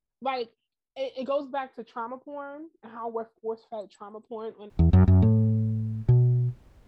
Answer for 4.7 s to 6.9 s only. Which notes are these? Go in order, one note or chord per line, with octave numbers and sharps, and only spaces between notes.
E2
F#2
F#2
A2
B2